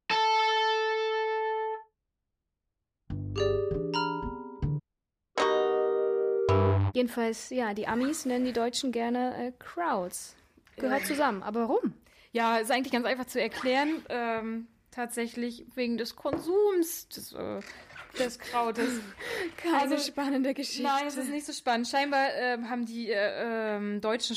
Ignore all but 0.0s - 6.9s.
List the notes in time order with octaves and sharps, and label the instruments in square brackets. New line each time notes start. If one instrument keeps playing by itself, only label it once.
[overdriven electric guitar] A4 A5
[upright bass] G1
[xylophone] G4 G#4 D5
[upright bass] E3 D4
[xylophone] A#5 B5 F6
[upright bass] B3 C4
D3 E3
[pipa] B2 D#4 F#4 [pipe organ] G4 A#4
[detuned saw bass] G2 [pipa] E3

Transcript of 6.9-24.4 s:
Jedenfalls, ja, die Amis nennen die Deutschen gerne äh, Crowds. Gehört zusammen. Aber warum? Ja, ist eigentlich ganz einfach zu erklären. Ähm, tatsächlich wegen des Konsums des, äh, des Krautes. Keine also, spannende Geschichte. Nein, es ist nicht so spannend. Scheinbar äh, haben die äh, äh, Deutschen